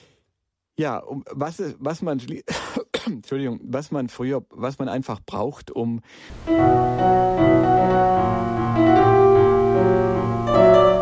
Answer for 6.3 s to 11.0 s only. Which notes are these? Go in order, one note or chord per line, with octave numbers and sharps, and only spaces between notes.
E4
B2 F#4
F#3 F#4
B2 E4
F#4
F#3
F#4
A#2
A#2
E4
F#4
A#2 G4
A#2
F#3
A#2
D5
F#3 E5
D5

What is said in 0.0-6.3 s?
Ja, was, was man Entschuldigung, was man früher, was man einfach braucht, um